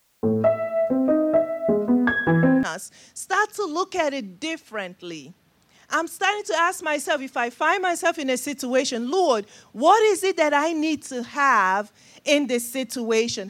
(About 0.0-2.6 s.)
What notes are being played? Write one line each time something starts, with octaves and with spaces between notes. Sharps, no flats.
A2
E5
C4
D#4
E5
G#3
B3
G#6
E3
C4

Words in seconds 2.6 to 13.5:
us. Start to look at it differently. I'm starting to ask myself if I find myself in a situation, Lord, what is it that I need to have in this situation?